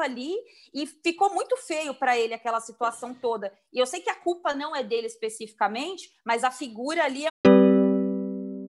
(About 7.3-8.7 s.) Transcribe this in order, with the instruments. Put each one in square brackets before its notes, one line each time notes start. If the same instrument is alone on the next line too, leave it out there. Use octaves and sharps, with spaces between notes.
[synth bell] G3 C4 G4 B4 D5